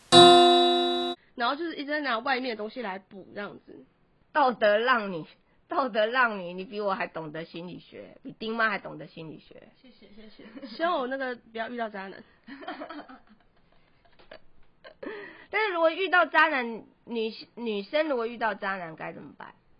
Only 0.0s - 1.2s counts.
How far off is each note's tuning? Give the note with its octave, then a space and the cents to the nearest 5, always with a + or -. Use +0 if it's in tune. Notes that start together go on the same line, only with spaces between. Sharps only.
C4 -45 F4 +10